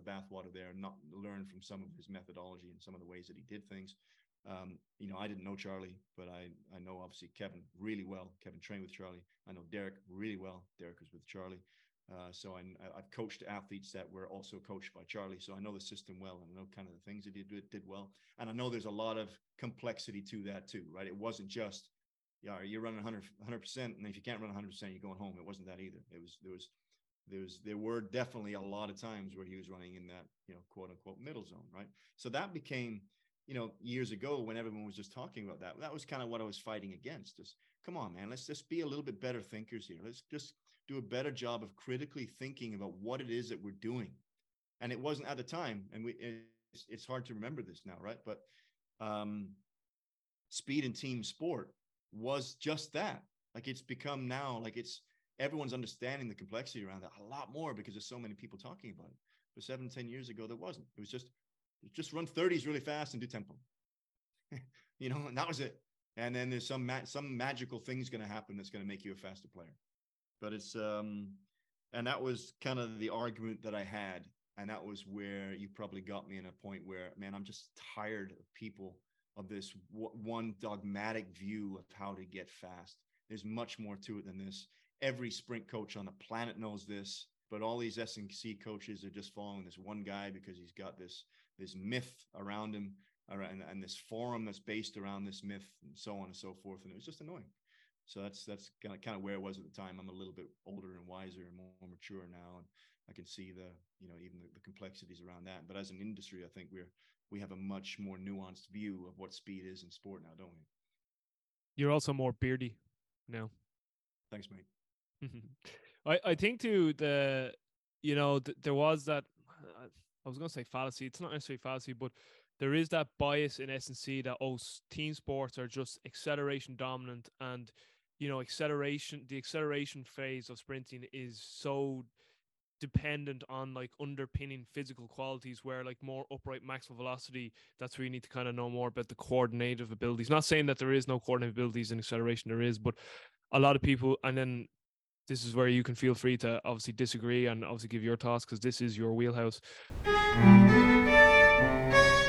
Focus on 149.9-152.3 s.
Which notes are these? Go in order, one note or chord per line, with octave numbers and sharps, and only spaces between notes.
G#4
A#2 G3
B3 A4
A4 D5
C3
C#5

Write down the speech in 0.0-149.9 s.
the bathwater there and not learn from some of his methodology and some of the ways that he did things. Um, you know, I didn't know Charlie, but I I know obviously Kevin really well. Kevin trained with Charlie. I know Derek really well. Derek was with Charlie. Uh, so I, I've coached athletes that were also coached by Charlie. So I know the system well and I know kind of the things that he did, did well. And I know there's a lot of complexity to that too, right? It wasn't just yeah, you're running 100 percent, and if you can't run 100 percent, you're going home. It wasn't that either. It was there was there was there were definitely a lot of times where he was running in that you know quote unquote middle zone, right? So that became you know years ago when everyone was just talking about that. That was kind of what I was fighting against. Just come on, man, let's just be a little bit better thinkers here. Let's just do a better job of critically thinking about what it is that we're doing. And it wasn't at the time, and we it's, it's hard to remember this now, right? But um, speed and team sport was just that. Like it's become now, like it's everyone's understanding the complexity around that a lot more because there's so many people talking about it. But seven, ten years ago, there wasn't. It was just just run 30s really fast and do tempo. you know, and that was it. And then there's some ma- some magical thing's going to happen that's going to make you a faster player. But it's um, and that was kind of the argument that I had, and that was where you probably got me in a point where, man, I'm just tired of people of this w- one dogmatic view of how to get fast. There's much more to it than this. Every sprint coach on the planet knows this, but all these S&C coaches are just following this one guy because he's got this this myth around him and, and this forum that's based around this myth and so on and so forth. And it was just annoying. So that's that's kind of kind of where I was at the time. I'm a little bit older and wiser and more, mature now, and I can see the you know even the, the, complexities around that. But as an industry, I think we're we have a much more nuanced view of what speed is in sport now, don't we? You're also more beardy now. Thanks, mate. I I think too the you know th- there was that uh, I was going to say fallacy. It's not necessarily fallacy, but there is that bias in S&C that oh team sports are just acceleration dominant and you know acceleration the acceleration phase of sprinting is so dependent on like underpinning physical qualities where like more upright maximal velocity that's where you need to kind of know more about the coordinative abilities not saying that there is no coordinative abilities in acceleration there is but a lot of people and then this is where you can feel free to obviously disagree and obviously give your thoughts because this is your wheelhouse